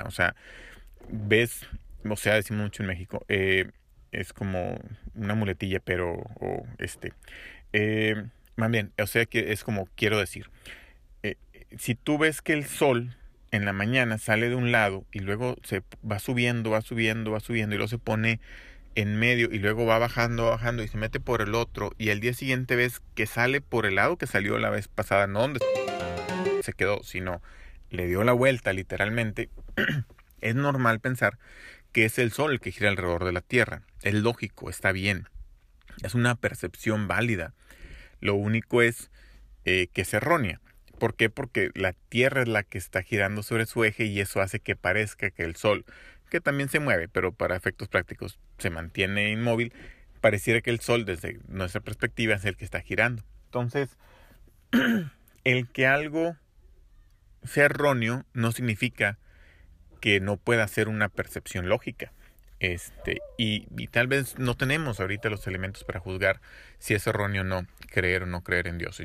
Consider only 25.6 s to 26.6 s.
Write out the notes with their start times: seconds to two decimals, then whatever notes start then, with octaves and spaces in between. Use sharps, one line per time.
25.61 C5
25.75 G4
25.88 F4
26.00 F2
26.17 G#4
26.29 F#3
26.45 G4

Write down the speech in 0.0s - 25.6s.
O sea, ves, o sea, decimos mucho en México, eh, es como una muletilla, pero, o este, eh, más bien, o sea que es como quiero decir, eh, si tú ves que el sol en la mañana sale de un lado y luego se va subiendo, va subiendo, va subiendo y luego se pone en medio y luego va bajando, bajando y se mete por el otro y al día siguiente ves que sale por el lado que salió la vez pasada, no donde